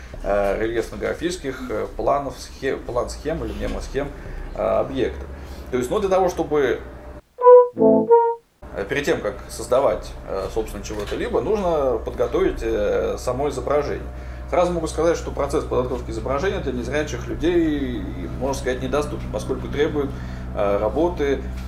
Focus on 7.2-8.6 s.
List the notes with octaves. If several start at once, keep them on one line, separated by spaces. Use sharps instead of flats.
B4
A2 E3 A3 C4
A#4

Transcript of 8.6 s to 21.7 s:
перед тем, как создавать, э, собственно, чего-то либо, нужно подготовить э, само изображение. Сразу могу сказать, что процесс подготовки изображения для незрячих людей, можно сказать, недоступен, поскольку требует работы